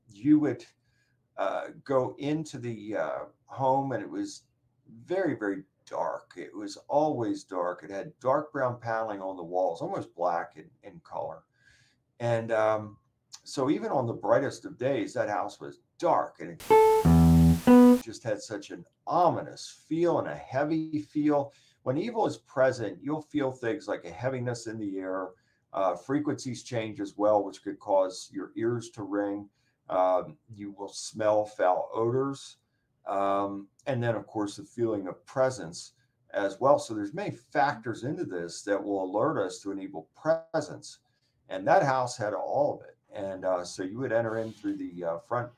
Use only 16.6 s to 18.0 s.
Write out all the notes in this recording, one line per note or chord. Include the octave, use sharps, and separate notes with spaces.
A4
E2
B3